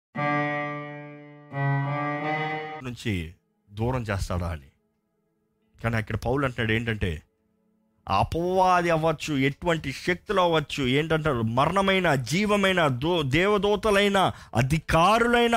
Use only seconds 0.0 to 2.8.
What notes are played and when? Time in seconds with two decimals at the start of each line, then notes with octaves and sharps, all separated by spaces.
0.16 D3
1.52 C#3
1.87 D3
2.21 D#3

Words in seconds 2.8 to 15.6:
నుంచి దూరం చేస్తాడా అని. కానీ అక్కడ పౌలు అంటున్నాడు ఏంటంటే అపవాది అవ్వచ్చు ఎటువంటి శక్తులు అవ్వచ్చు ఏంటంటారు మరణమైన జీవమైన దో దేవదూతలైన అధికారులైన